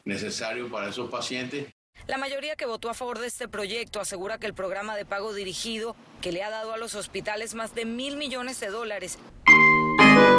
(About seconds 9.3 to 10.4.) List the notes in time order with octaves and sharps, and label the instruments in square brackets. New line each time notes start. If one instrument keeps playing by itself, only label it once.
[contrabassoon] D#2 [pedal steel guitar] C6
[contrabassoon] G#1 [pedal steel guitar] G#4 D5 D#5 [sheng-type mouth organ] C6
[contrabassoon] G1 [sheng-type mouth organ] B4